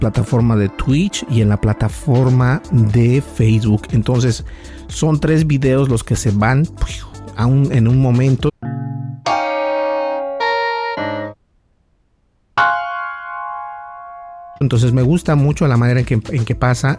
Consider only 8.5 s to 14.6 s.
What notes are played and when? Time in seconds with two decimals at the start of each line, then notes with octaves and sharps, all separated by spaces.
8.63 A#2 C#3
9.26 C#4 D#4 F5 G5 D6
10.40 A#4 C#5 A5 A#6
10.97 G#2 D4
12.57 F5 G#5 C6 C#6 F6 F#6